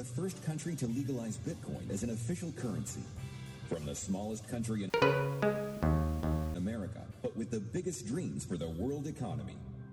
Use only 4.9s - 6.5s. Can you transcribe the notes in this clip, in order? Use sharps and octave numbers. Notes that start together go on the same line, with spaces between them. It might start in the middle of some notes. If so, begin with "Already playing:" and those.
A#4
C#3 B4
G#3
D#2
D#2